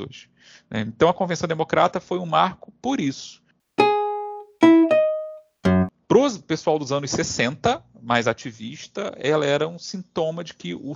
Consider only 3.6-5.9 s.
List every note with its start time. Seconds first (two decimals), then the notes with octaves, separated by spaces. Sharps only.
3.80 G#4
4.63 E4
4.91 D#5
5.65 F#2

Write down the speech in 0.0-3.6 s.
hoje. Né? Então a Convenção Democrata foi um marco por isso.